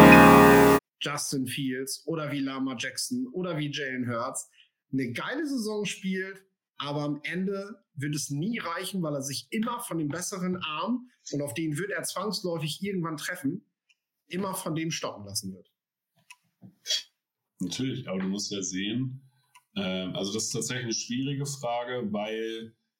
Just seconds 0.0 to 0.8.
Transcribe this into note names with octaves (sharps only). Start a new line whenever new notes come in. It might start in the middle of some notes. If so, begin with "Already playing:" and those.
Already playing: D#2 C#3 F3 G#3
D#7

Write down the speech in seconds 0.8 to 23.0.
Justin Fields oder wie Lama Jackson oder wie Jalen Hurts eine geile Saison spielt, aber am Ende wird es nie reichen, weil er sich immer von dem besseren Arm und auf den wird er zwangsläufig irgendwann treffen, immer von dem stoppen lassen wird. Natürlich, aber du musst ja sehen, äh, also das ist tatsächlich eine schwierige Frage, weil